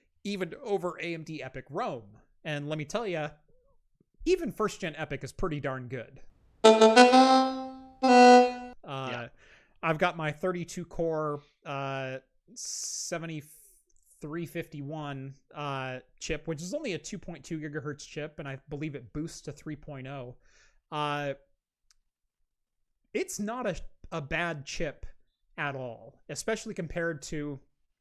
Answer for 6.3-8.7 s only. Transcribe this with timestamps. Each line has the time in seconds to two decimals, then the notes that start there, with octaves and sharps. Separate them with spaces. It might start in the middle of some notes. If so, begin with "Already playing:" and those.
6.64 A3
6.80 A3
6.96 B3
7.12 C4
8.03 C4
8.08 B3